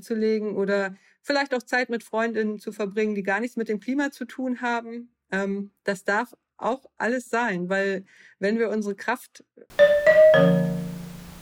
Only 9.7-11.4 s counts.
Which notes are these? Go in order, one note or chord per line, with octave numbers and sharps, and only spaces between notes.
D5
D#5
D3 F3 A#3 C#4 C#5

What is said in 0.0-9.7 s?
zu legen oder vielleicht auch Zeit mit Freundinnen zu verbringen, die gar nichts mit dem Klima zu tun haben. Ähm, das darf auch alles sein, weil wenn wir unsere Kraft